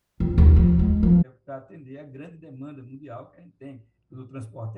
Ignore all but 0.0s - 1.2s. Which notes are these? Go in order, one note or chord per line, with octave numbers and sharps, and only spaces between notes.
F2
D#2
F3
G#3
F3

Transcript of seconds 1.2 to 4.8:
é para atender a grande demanda mundial que a gente tem pelo transporte